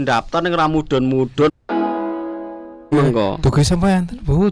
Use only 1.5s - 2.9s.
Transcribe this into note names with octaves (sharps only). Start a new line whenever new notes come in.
G#3 B3 C#4 E4 G#4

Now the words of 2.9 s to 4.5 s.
mengko Dugi sampean enten Bu?